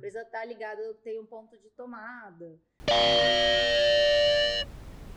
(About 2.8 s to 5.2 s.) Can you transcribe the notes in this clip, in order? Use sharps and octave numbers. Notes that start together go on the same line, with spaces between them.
D5 F5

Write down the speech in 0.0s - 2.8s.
Precisa estar ligado, ter um ponto de tomada